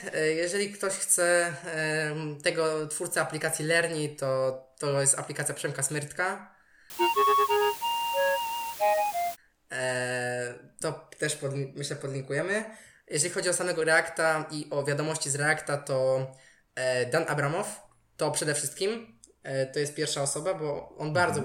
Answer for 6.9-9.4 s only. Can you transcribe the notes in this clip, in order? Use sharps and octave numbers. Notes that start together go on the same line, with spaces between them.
F4 A#5
G#4 C#6
G#4
G#4
G#4 A#5
A#5
A#5
C#5
D#5 G#5
G#5
F5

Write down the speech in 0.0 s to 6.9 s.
E, jeżeli ktoś chce tego twórcę aplikacji Lerni, to to jest aplikacja Przemka Smyrtka.